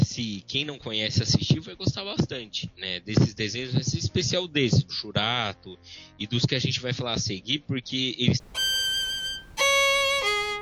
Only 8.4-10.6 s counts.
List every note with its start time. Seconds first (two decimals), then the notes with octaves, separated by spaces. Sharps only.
8.56 G6
9.58 C#5
10.24 G#4